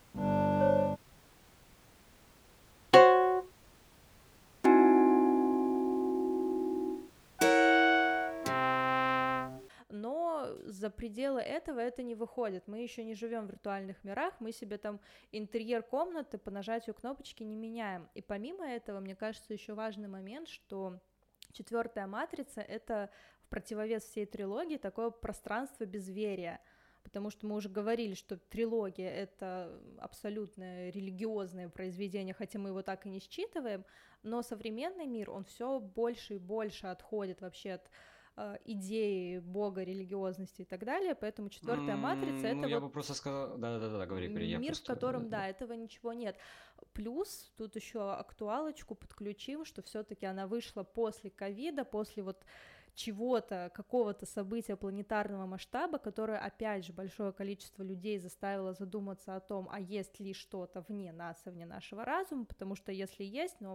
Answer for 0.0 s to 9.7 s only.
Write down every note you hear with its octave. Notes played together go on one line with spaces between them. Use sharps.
G1 D4
C5 C#5
F#4 C5 C#5
C4 D#4 E4 F#4 G#5
E4 A#4 C#5 F#5
C3 C4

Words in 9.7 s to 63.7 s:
но за пределы этого это не выходит. Мы еще не живем в виртуальных мирах, мы себе там интерьер комнаты по нажатию кнопочки не меняем. И помимо этого, мне кажется, еще важный момент, что четвертая матрица это в противовес всей трилогии такое пространство безверия потому что мы уже говорили, что трилогия— это абсолютно религиозное произведение, хотя мы его так и не считываем, но современный мир, он все больше и больше отходит вообще от э, идеи бога, религиозности и так далее, поэтому четвертая матрица это ну, я вот бы просто сказал, да, да, да, говори, говори. Мир, просто... в котором, да, этого ничего нет. Плюс тут еще актуалочку подключим, что все-таки она вышла после ковида, после вот чего-то, какого-то события планетарного масштаба, которое, опять же, большое количество людей заставило задуматься о том, а есть ли что-то вне нас и вне нашего разума, потому что если есть, ну